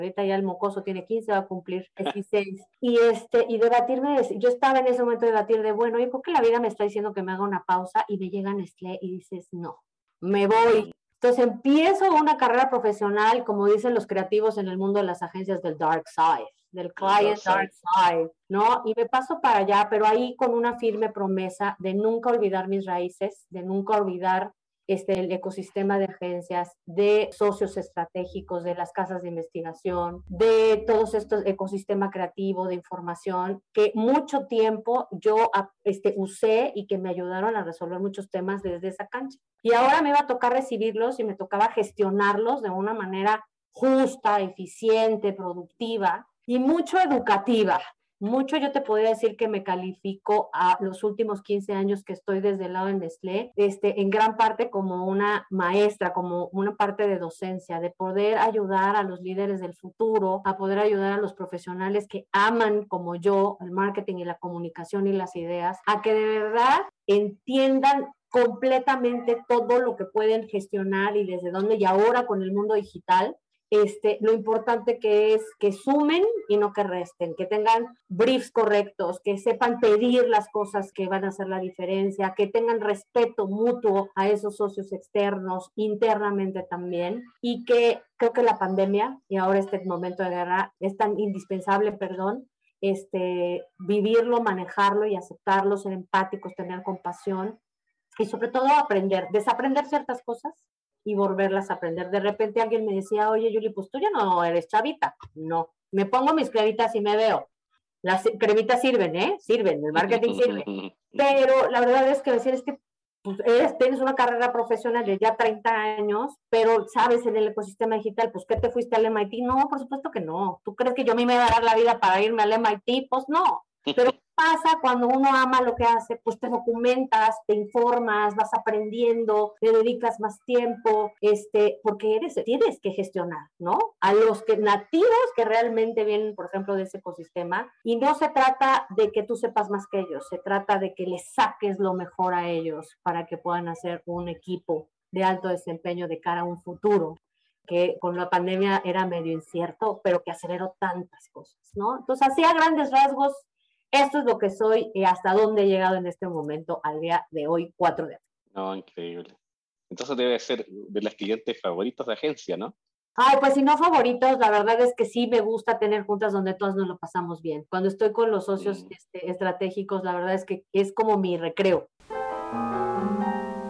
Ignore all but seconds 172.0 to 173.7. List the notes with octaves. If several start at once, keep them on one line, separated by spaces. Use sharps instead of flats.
A4 C5 G5
E4 D#5 B5
A#2 D#6
F#4 G4 C5 E5 G#5 C#6
G3 G#3
G5 A#5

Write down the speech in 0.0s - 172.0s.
Ahorita ya el mocoso tiene 15, va a cumplir 16. y, este, y debatirme, yo estaba en ese momento de debatir de, bueno, ¿y por qué la vida me está diciendo que me haga una pausa? Y me llega Nestlé y dices, no, me voy. Entonces empiezo una carrera profesional, como dicen los creativos en el mundo de las agencias del dark side, del client dark side, ¿no? Y me paso para allá, pero ahí con una firme promesa de nunca olvidar mis raíces, de nunca olvidar este, el ecosistema de agencias, de socios estratégicos, de las casas de investigación, de todos estos ecosistema creativo de información que mucho tiempo yo este, usé y que me ayudaron a resolver muchos temas desde esa cancha. Y ahora me iba a tocar recibirlos y me tocaba gestionarlos de una manera justa, eficiente, productiva y mucho educativa, mucho yo te podría decir que me califico a los últimos 15 años que estoy desde el lado de Nestlé, este, en gran parte como una maestra, como una parte de docencia, de poder ayudar a los líderes del futuro, a poder ayudar a los profesionales que aman como yo el marketing y la comunicación y las ideas, a que de verdad entiendan completamente todo lo que pueden gestionar y desde dónde y ahora con el mundo digital este, lo importante que es que sumen y no que resten, que tengan briefs correctos, que sepan pedir las cosas que van a hacer la diferencia, que tengan respeto mutuo a esos socios externos, internamente también, y que creo que la pandemia y ahora este momento de guerra es tan indispensable, perdón, este, vivirlo, manejarlo y aceptarlo, ser empáticos, tener compasión y sobre todo aprender, desaprender ciertas cosas y volverlas a aprender. De repente alguien me decía, oye, Yuli, pues tú ya no eres chavita. No, me pongo mis cremitas y me veo. Las cremitas sirven, ¿eh? Sirven, el marketing sirve. Pero la verdad es que decir es que pues, tienes una carrera profesional de ya 30 años, pero sabes en el ecosistema digital, pues ¿qué te fuiste al MIT? No, por supuesto que no. ¿Tú crees que yo a mí me voy a dar la vida para irme al MIT? Pues no. Pero pasa cuando uno ama lo que hace? Pues te documentas, te informas, vas aprendiendo, te dedicas más tiempo, este, porque eres, tienes que gestionar, ¿no? A los que nativos que realmente vienen, por ejemplo, de ese ecosistema, y no se trata de que tú sepas más que ellos, se trata de que les saques lo mejor a ellos para que puedan hacer un equipo de alto desempeño de cara a un futuro que con la pandemia era medio incierto, pero que aceleró tantas cosas, ¿no? Entonces, así a grandes rasgos, esto es lo que soy y hasta dónde he llegado en este momento al día de hoy, 4 de abril. No, increíble. Entonces debe ser de las clientes favoritos de agencia, ¿no? Ay, pues si no favoritos, la verdad es que sí me gusta tener juntas donde todas nos lo pasamos bien. Cuando estoy con los socios mm. este, estratégicos, la verdad es que es como mi recreo.